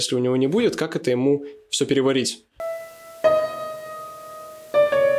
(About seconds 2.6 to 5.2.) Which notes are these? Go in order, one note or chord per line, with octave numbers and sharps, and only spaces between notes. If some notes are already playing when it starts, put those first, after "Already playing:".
Already playing: E5
D#5
D5
C#5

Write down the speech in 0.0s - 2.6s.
если у него не будет, как это ему все переварить